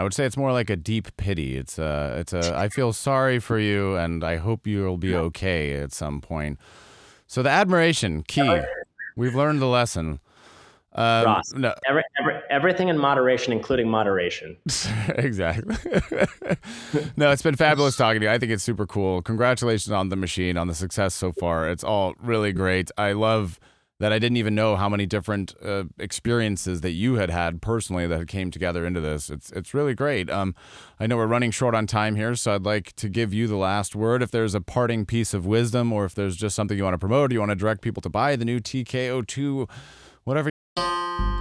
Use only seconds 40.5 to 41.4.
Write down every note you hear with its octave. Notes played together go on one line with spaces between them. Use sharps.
F3
G1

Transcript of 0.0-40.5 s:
would say it's more like a deep pity. It's uh, it's a I feel sorry for you, and I hope you'll be okay at some point. So the admiration key. We've learned the lesson. Um, Ross, no. Every, every, everything in moderation, including moderation. exactly. no, it's been fabulous talking to you. I think it's super cool. Congratulations on the machine, on the success so far. It's all really great. I love that I didn't even know how many different uh, experiences that you had had personally that came together into this. It's it's really great. Um, I know we're running short on time here, so I'd like to give you the last word. If there's a parting piece of wisdom, or if there's just something you want to promote, or you want to direct people to buy the new TKO2, whatever